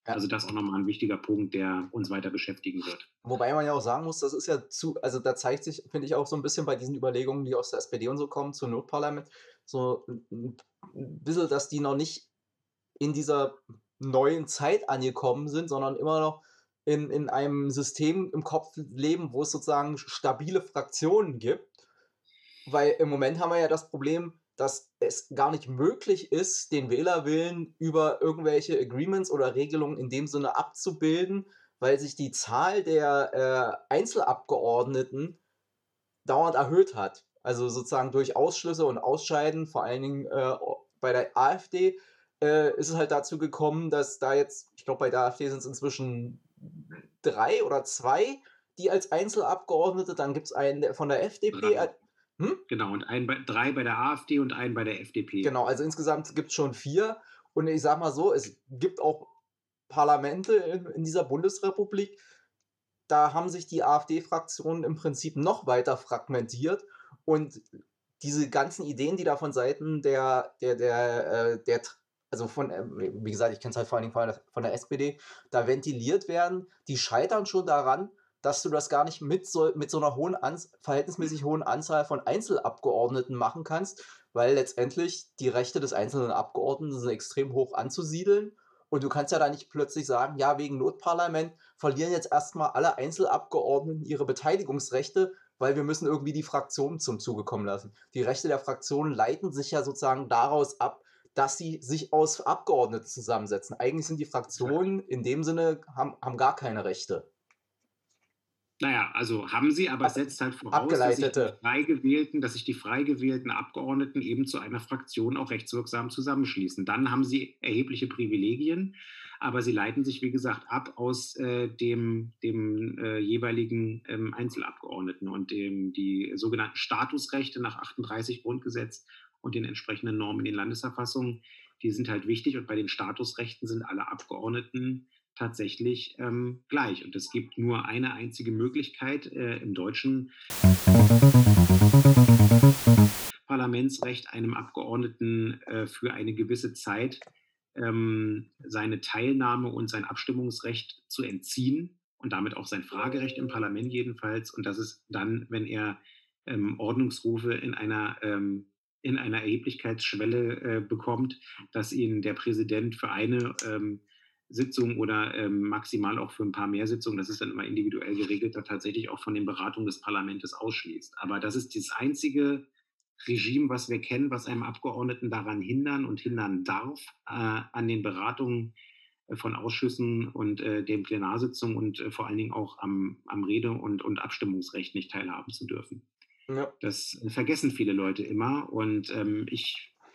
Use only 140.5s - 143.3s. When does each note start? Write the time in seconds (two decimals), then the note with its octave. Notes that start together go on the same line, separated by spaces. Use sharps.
140.64 F#2
140.87 F#2
140.94 A#2
140.99 G#2
141.10 A#2
141.22 C#3
141.34 B2
141.46 G#2
141.57 F2
141.69 F#2
141.81 G#2
141.93 C#3
142.05 C#3
142.17 B2
142.28 A#2
142.39 G#2
142.51 A#2
142.63 C#3
142.87 A#2
142.98 G#2